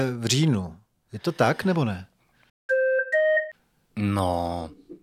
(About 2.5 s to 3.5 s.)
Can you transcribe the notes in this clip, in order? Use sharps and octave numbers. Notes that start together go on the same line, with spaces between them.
C5
D#5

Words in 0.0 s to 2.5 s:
v říjnu. Je to tak, nebo ne?